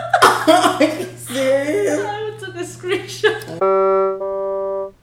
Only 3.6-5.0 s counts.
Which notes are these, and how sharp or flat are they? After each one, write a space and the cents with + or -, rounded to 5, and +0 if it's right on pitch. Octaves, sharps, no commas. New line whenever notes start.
G3 -30
G3 -10